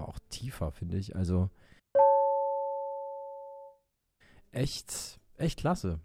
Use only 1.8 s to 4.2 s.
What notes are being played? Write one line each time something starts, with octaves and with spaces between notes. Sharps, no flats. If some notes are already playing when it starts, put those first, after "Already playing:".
C#5 A5